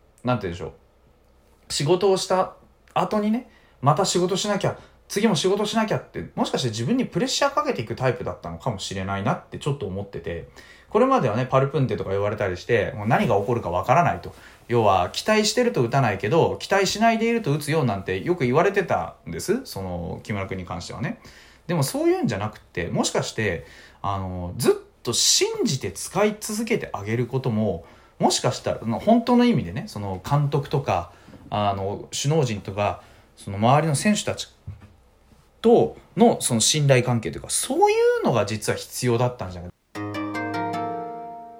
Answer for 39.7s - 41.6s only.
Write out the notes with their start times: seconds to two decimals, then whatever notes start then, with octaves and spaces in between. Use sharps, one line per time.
39.95 G#2 D#5
40.14 G#2 D5
40.34 A#3 C5
40.54 F3 A#4
40.73 A#3 A4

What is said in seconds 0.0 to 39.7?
なんて言うんでしょう。仕事をした後にね、また仕事しなきゃ、次も仕事しなきゃって、もしかして自分にプレッシャーかけていくタイプだったのかもしれないなってちょっと思ってて、これまではね、パルプンテとか言われたりして、もう何が起こるかわからないと。要は期待してると打たないけど期待しないでいると打つよなんてよく言われてたんですその木村君に関してはねでもそういうんじゃなくてもしかしてあのずっと信じて使い続けてあげることももしかしたら本当の意味でねその監督とかあの首脳陣とかその周りの選手たちとのその信頼関係というか、そういうのが実は必要だったんじゃない？